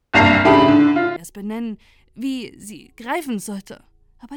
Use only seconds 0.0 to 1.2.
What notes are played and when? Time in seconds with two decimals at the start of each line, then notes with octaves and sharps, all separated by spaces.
0.14 F#1 C2 G2 A#5 C7
0.45 C#3 A3 D4 G4 B5
0.68 D3
0.96 F4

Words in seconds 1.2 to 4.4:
er es benennen, wie sie greifen sollte. Aber